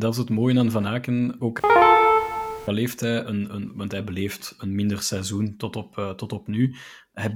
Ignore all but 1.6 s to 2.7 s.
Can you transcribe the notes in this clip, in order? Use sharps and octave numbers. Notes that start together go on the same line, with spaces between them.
G#4
A#4
F4
A4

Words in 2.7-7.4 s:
al heeft hij een, een want hij beleeft een minder seizoen tot op, tot op nu hij